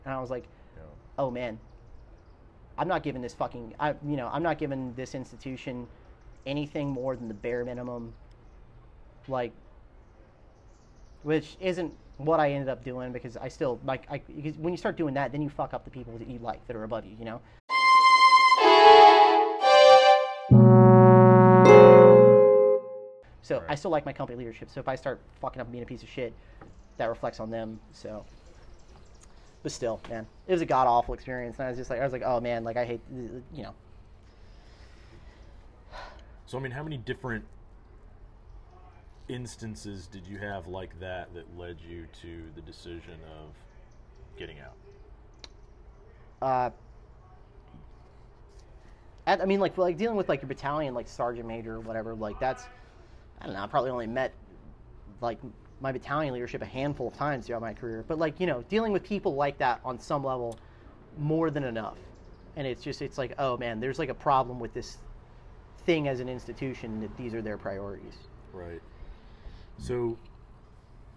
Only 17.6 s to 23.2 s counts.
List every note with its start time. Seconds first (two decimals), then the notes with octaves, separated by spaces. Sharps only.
17.71 C6
18.59 E4 F#4 G#4 A4
19.63 C5 D5 G5
20.51 B2 F#3 G#3 A#3
21.65 G#4 C5